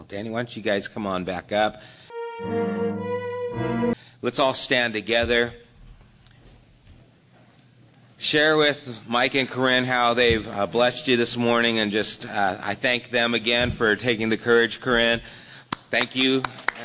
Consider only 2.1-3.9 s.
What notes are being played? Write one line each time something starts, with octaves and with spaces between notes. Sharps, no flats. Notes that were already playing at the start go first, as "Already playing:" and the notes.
Already playing: A#4
G#2 F#3 A#3
B4
B1 A#2 A#3 E4 B4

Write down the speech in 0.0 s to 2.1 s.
Danny, why don't you guys come on back up?